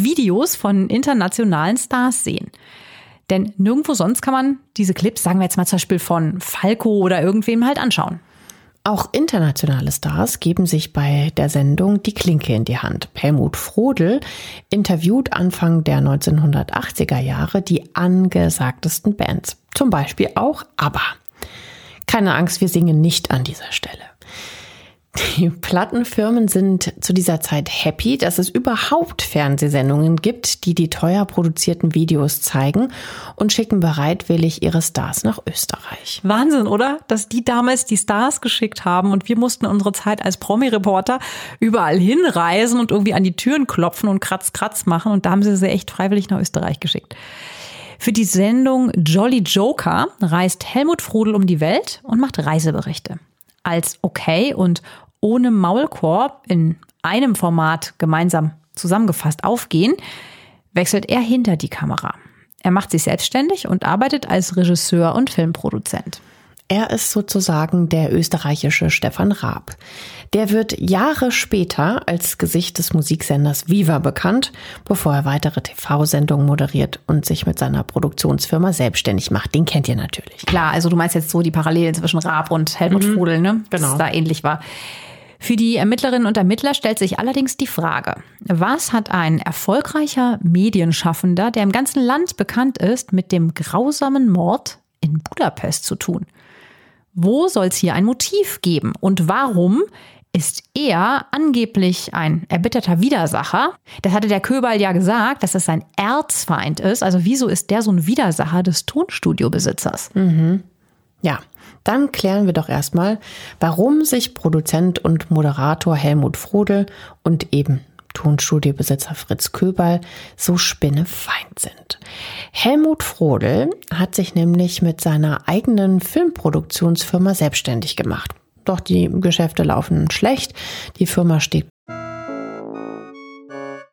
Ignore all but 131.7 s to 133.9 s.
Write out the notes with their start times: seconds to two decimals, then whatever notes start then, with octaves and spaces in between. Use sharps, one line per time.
131.89 E2 A#2 E4 F5
132.28 A1 C#4 A4
132.74 F#4 D#6
133.13 C#6
133.50 C#3 C#5 D5 F#6